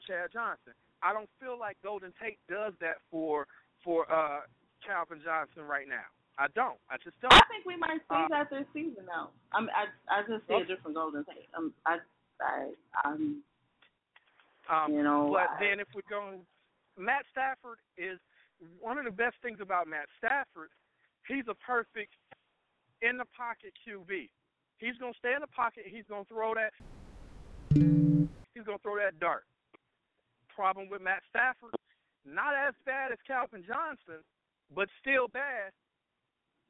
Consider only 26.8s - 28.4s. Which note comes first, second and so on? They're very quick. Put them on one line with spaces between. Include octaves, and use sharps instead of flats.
D3 D4 E3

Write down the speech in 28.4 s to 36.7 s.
He's gonna throw that dart. Problem with Matt Stafford, not as bad as Calvin Johnson, but still bad.